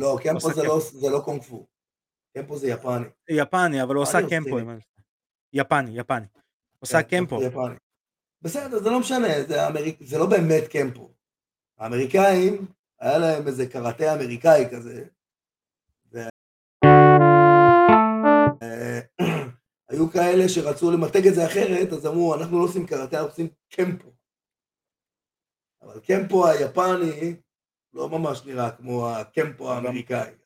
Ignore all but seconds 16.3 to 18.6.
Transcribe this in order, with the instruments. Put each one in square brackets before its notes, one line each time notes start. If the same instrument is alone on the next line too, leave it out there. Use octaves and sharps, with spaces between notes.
[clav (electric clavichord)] D3 [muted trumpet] F#4
[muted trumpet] F4
[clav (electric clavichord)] A3 A4
[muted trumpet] D4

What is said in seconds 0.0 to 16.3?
לא, קמפו לא, זה לא קונג פו. קמפו זה יפני. יפני, אבל הוא עשה קמפו. יפני, יפני. הוא עשה קמפו. בסדר, זה לא משנה, זה, אמריק... זה לא באמת קמפו. האמריקאים, היה להם איזה קראטה אמריקאי כזה,